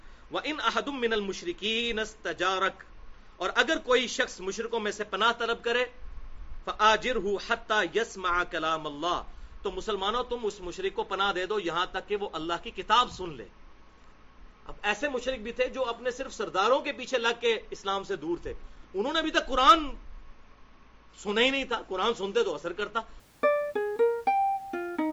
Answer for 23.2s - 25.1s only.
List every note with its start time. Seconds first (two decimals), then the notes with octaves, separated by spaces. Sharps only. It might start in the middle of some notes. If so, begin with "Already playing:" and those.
23.43 D5
23.75 G#4
23.99 A#4
24.27 G5
24.73 F4
24.98 D#4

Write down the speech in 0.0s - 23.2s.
وہ ان احدم من المشرقین تجارک اور اگر کوئی شخص مشرقوں میں سے پناہ طلب کرے فآجر ہو حتہ یس کلام اللہ تو مسلمانوں، تم اس مشرق کو پناہ دے دو یہاں تک کہ وہ اللہ کی کتاب سن لے۔ اب ایسے مشرق بھی تھے جو اپنے صرف سرداروں کے پیچھے لگ کے اسلام سے دور تھے۔ انہوں نے ابھی تک قرآن سنا ہی نہیں تھا، قرآن سنتے تو اثر کرتا۔